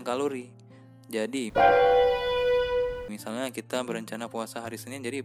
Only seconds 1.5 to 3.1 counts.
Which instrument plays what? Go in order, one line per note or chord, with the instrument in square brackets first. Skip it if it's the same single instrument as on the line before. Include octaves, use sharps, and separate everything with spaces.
[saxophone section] B4 [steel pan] C#5 F5 G5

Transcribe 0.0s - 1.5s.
kalori. Jadi,